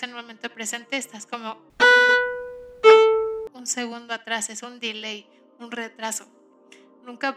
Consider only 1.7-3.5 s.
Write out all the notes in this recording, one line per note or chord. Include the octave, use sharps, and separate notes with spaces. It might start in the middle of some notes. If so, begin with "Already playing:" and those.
B4
A4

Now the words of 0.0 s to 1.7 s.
el momento presente, estás como